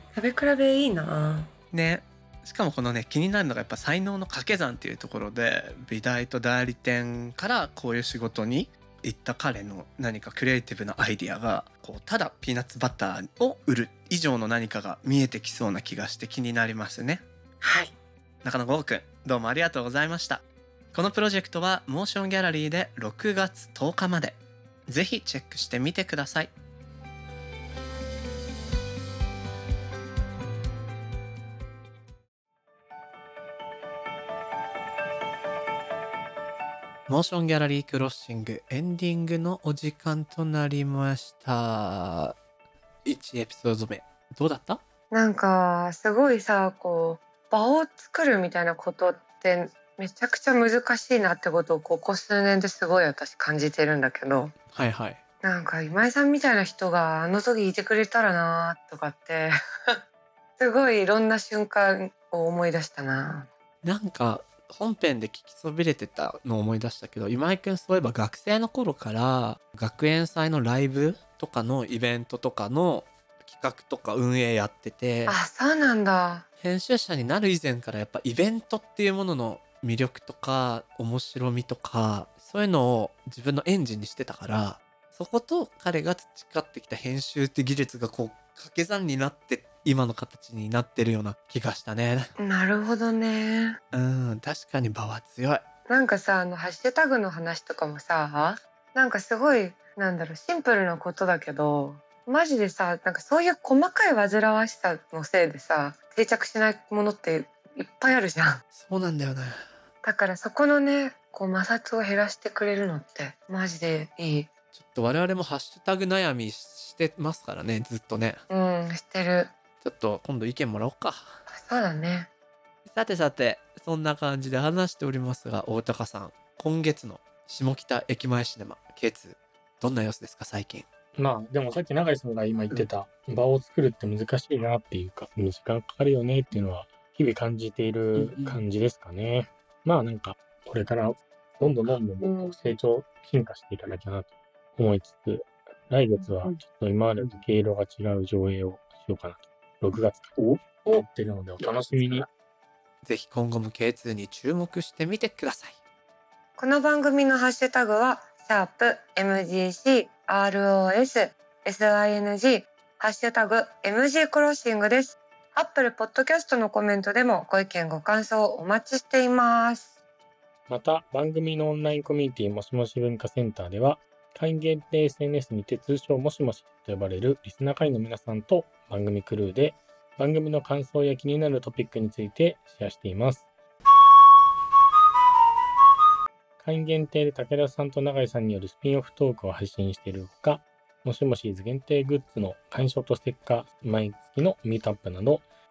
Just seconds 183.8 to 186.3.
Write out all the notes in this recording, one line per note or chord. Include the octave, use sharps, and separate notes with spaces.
C#6
C#6
D#6
B5
A#5
B5
C#6
D#6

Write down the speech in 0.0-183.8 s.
食べ比べいいな。ねしかもこのね気になるのがやっぱ才能の掛け算っていうところで美大と代理店からこういう仕事に行った彼の何かクリエイティブなアイディアがこうただピーナッツバターを売る以上の何かが見えてきそうな気がして気になりますね。はい。中野剛くんどうもありがとうございました。このプロジェクトはモーションギャラリーで6月10日まで。ぜひチェックしてみてくださいモーションギャラリークロッシングエンディングのお時間となりました。1エピソード目 どうだった？なんか、すごいさ、こう、場を作るみたいなことって、めちゃくちゃ難しいなってことをここ数年ですごい私感じてるんだけど、はいはい。なんか今井さんみたいな人があの時いてくれたらなとかって、すごいいろんな瞬間を思い出したな。なんか本編で聞きそびれてたのを思い出したけど今井くんそういえば学生の頃から学園祭のライブとかのイベントとかの企画とか運営やっててあ、そうなんだ。編集者になる以前からやっぱイベントっていうものの魅力とか面白みとかそういうのを自分のエンジンにしてたからそこと彼が培ってきた編集って技術がこう掛け算になって今の形になってるような気がしたねなるほどね。うん確かに場は強いなんかさ、あの、ハッシュタグの話とかもさ、なんかすごい、なんだろう、シンプルなことだけど、マジでさ、なんかそういう細かい煩わしさのせいでさ、定着しないものっていっぱいあるじゃん。そうなんだよねだからそこのね、こう摩擦を減らしてくれるのって、マジでいい。ちょっと我々もハッシュタグ悩みしてますからねずっとねうん、してる。ちょっと今度意見もらおうかそうだね。さてさてそんな感じで話しておりますが大高さん今月の下北駅前シネマ K2 どんな様子ですか最近？まあ、でもさっき永井さんが今言ってた、場を作るって難しいなっていうか、時間かかるよねっていうのは、日々感じている感じですかね。まあなんか、これからどんどんどんどん成長、進化していかなきゃなと思いつつ、来月はちょっと今までと毛色が違う上映をしようかなと。6月から 思ってるのでお楽しみに。ぜひ今後も K2 に注目してみてください この番組のハッシュタグは、シャープ MGC ROS SING ハッシュタグ MG クロッシングです。アップルポッドキャストのコメントでもご意見ご感想をお待ちしています。また、番組のオンラインコミュニティもしもし文化センターでは、会員限定 SNS にて通称もしもしと呼ばれるリスナー会員の皆さんと番組クルーで 番組の感想や気になるトピックについてシェアしています。